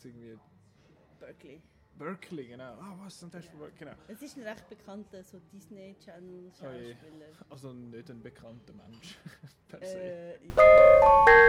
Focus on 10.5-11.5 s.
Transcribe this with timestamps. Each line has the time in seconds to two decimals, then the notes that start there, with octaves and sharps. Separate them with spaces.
10.57 C5 D#5 D#6 C7
10.78 C#5
11.02 A5 C#6
11.27 A#4 G5 G6 G#6 A#6 C7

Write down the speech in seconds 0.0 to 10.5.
ist irgendwie Berkeley. Berkeley, genau. Ah, was? Und das Berkeley, genau. Es ist ein recht bekannter so Disney Channel Oh je. Schauspieler. Also nicht ein bekannter Mensch per se. äh,